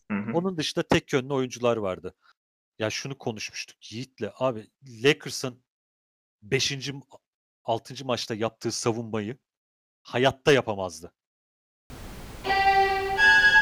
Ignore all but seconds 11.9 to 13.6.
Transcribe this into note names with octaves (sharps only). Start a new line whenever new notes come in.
G4
A5 F#6 G#6